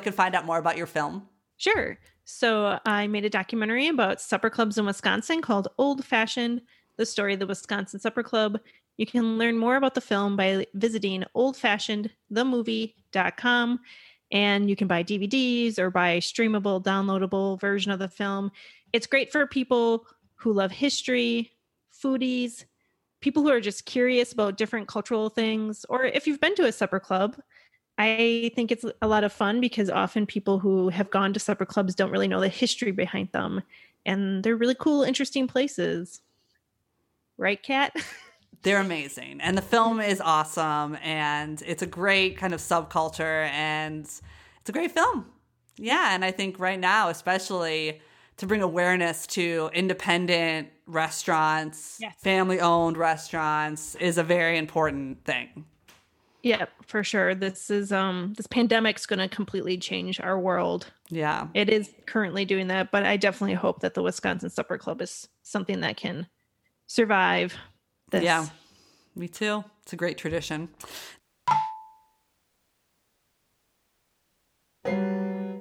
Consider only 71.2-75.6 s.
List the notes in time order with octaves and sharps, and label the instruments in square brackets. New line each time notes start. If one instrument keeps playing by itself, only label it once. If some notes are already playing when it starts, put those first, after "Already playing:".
[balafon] A5 B5
[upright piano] F#3 C7 [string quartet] G3 [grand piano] B4 F5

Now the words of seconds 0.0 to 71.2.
could find out more about your film? Sure. So I made a documentary about supper clubs in Wisconsin called Old Fashioned: The Story of the Wisconsin Supper Club. You can learn more about the film by visiting oldfashionedthemovie.com and you can buy DVDs or buy a streamable, downloadable version of the film. It's great for people who love history, foodies, people who are just curious about different cultural things, or if you've been to a supper club. I think it's a lot of fun because often people who have gone to supper clubs don't really know the history behind them. And they're really cool, interesting places. Right, Kat? they're amazing and the film is awesome and it's a great kind of subculture and it's a great film yeah and i think right now especially to bring awareness to independent restaurants yes. family owned restaurants is a very important thing yeah for sure this is um this pandemic's going to completely change our world yeah it is currently doing that but i definitely hope that the wisconsin supper club is something that can survive this. Yeah, me too. It's a great tradition and